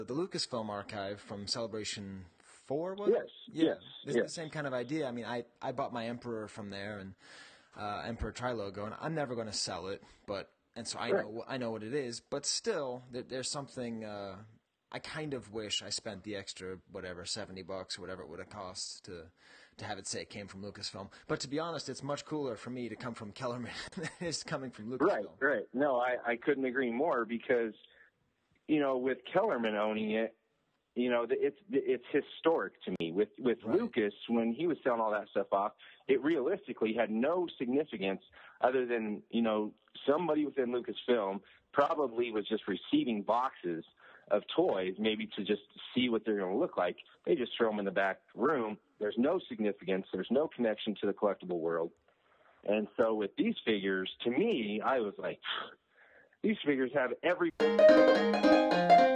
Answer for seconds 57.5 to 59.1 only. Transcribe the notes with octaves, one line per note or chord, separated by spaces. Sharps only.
G#3 A#4
D#5
C4 D#4
C5
C5
G#3 A#4
G#5
C4 D#4
G#5
F3 G#5
F5
C4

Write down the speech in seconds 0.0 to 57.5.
the Lucasfilm archive from Celebration Four. Was Yes, it? Yeah, yes, it's yes. the same kind of idea. I mean, I I bought my Emperor from there and uh, Emperor Tri logo, and I'm never going to sell it, but and so I Right. know I know what it is, but still there, there's something. Uh, I kind of wish I spent the extra whatever seventy bucks or whatever it would have cost to to have it say it came from Lucasfilm. But to be honest, it's much cooler for me to come from Kellerman than it is coming from Lucasfilm. Right, right. No, I, I couldn't agree more because, you know, with Kellerman owning it, you know, it's it's historic to me. With with Lucas, when he was selling all that stuff off, it realistically had no significance other than you know somebody within Lucasfilm probably was just receiving boxes of toys, maybe to just see what they're going to look like. They just throw them in the back room. There's no significance. There's no connection to the collectible world. And so with these figures, to me, I was like, these figures have every